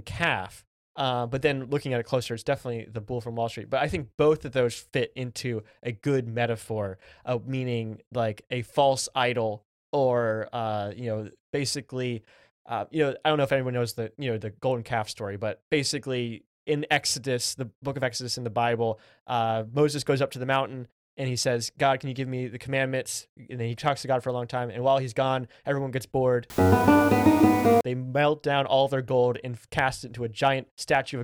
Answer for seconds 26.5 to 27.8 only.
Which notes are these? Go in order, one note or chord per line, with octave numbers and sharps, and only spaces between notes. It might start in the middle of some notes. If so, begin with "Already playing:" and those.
F#2
B3
D4
B3
D#4
B3
A#3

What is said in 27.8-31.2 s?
They melt down all their gold and cast it into a giant statue of a